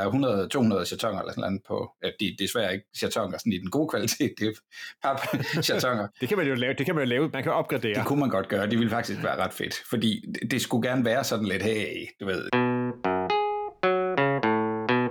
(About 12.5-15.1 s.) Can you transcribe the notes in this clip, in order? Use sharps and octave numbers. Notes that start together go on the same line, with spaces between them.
B2
F#2
G#4
F#3
C#3
A2
B2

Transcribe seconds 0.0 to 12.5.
der er, 100-200 chatonger eller sådan noget på. Ja, de, det svært ikke chatonger sådan i den gode kvalitet, det er pap chatonger. Det kan man jo lave. Det kan man jo lave. Man kan opgradere. Det kunne man godt gøre, det ville faktisk være ret fedt, fordi det, det skulle gerne være sådan lidt, hey, du ved,